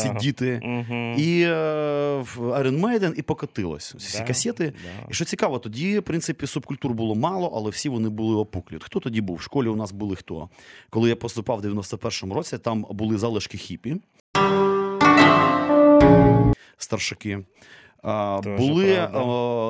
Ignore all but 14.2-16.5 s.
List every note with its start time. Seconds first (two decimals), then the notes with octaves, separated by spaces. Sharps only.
14.35 G3
15.01 D4 F#4
15.17 F3 C4 E5
15.69 D4
16.01 A#1 C#3